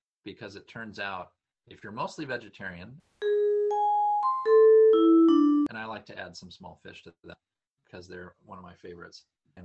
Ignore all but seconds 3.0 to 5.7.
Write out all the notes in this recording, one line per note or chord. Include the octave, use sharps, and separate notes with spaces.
G#4
G#5
C6
A4
E4
D4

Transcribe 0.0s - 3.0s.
because it turns out if you're mostly vegetarian,